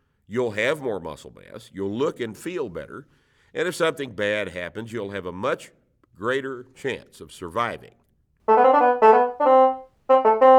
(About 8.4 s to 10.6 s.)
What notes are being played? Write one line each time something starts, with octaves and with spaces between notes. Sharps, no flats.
A3
B3
C4
D4
B3
A3
B3
D4
C4
C4
A3
C4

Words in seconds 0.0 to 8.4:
you'll have more muscle mass, you'll look and feel better, and if something bad happens, you'll have a much greater chance of surviving